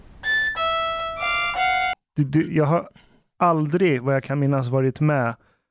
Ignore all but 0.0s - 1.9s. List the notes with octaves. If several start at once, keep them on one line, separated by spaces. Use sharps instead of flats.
A6
E5
F5 D6
F5 F#5